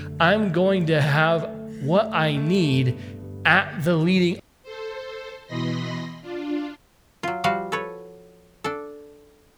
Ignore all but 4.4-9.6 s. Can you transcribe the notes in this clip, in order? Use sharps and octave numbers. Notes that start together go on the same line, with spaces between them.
A4 C5
B2 E3 D#5 B5 C6 A#6
D4 F4
F#3 F4
F3 G3 F#4 F5 F#5
A4 B4 C#5
D4 A4